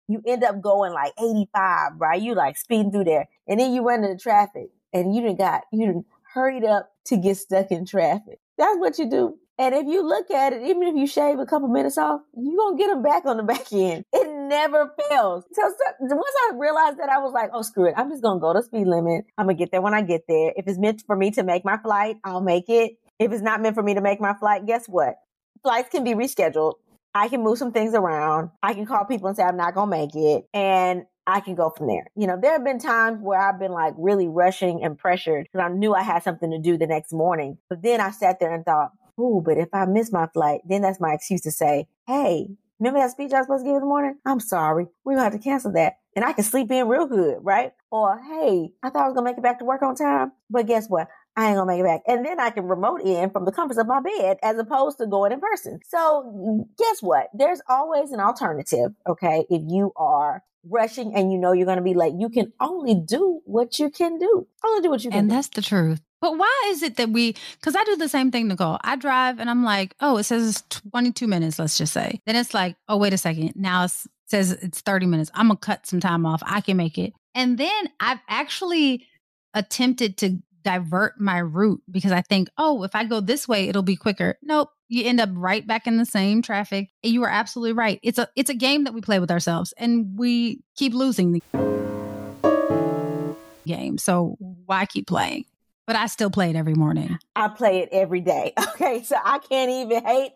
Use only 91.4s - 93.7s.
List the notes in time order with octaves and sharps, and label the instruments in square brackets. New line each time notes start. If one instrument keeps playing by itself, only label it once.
[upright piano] F#1 G#2 C5
[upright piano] D#4 E4 C#5 [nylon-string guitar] D5
[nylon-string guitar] D3 E3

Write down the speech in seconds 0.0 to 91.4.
You end up going like 85, right? You like speeding through there, and then you run into traffic and you didn't got, you didn't hurried up to get stuck in traffic. That's what you do. And if you look at it, even if you shave a couple minutes off, you're going to get them back on the back end. It never fails. So, so once I realized that, I was like, oh, screw it. I'm just going to go to speed limit. I'm going to get there when I get there. If it's meant for me to make my flight, I'll make it. If it's not meant for me to make my flight, guess what? Flights can be rescheduled. I can move some things around. I can call people and say I'm not going to make it. And I can go from there. You know, there have been times where I've been like really rushing and pressured because I knew I had something to do the next morning. But then I sat there and thought, ooh, but if I miss my flight, then that's my excuse to say, hey, remember that speech I was supposed to give in the morning? I'm sorry. We're going to have to cancel that. And I can sleep in real good, right? Or, hey, I thought I was going to make it back to work on time. But guess what? I ain't gonna make it back. And then I can remote in from the comforts of my bed as opposed to going in person. So guess what? There's always an alternative. Okay. If you are rushing and you know you're going to be late, you can only do what you can do. Only do what you can and do. that's the truth. But why is it that we, because I do the same thing, Nicole. I drive and I'm like, oh, it says 22 minutes, let's just say. Then it's like, oh, wait a second. Now it says it's 30 minutes. I'm going to cut some time off. I can make it. And then I've actually attempted to divert my route because I think, oh, if I go this way, it'll be quicker. Nope. You end up right back in the same traffic. You are absolutely right. It's a it's a game that we play with ourselves and we keep losing the